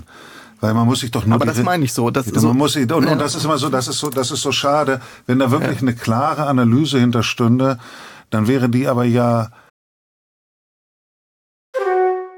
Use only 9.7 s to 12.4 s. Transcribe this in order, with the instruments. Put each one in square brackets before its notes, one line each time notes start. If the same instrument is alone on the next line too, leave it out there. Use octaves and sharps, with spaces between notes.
[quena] C5
G4
F#4